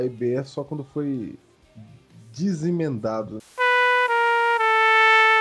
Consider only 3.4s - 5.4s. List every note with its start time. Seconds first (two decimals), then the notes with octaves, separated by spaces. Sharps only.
3.59 B4
4.09 A#4
4.59 A4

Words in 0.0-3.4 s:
e B é só quando foi desemendado,